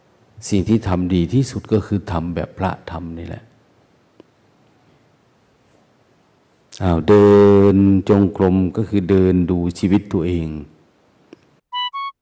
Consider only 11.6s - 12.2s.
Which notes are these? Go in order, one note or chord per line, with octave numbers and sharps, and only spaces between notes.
B5
C#6